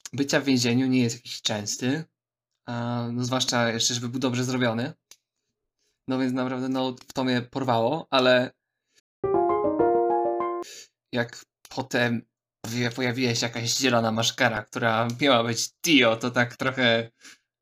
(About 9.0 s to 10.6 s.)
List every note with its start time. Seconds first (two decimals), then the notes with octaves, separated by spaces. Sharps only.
9.24 G4
9.34 F4 G#5
9.49 G#4 C6
9.64 D#4 D5
9.79 F4 A#4
9.95 A#4
10.10 G#5
10.25 D5
10.40 C6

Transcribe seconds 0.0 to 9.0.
bycia w więzieniu nie jest jakiś częsty. A, no, zwłaszcza jeszcze, żeby był dobrze zrobiony. No więc naprawdę, no, to mnie porwało, ale